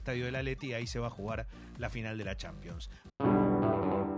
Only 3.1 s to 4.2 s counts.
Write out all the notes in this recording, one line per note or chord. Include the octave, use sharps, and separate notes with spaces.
C#3
B1 E2 B2 D3 G3
A2
G2
F#2
G2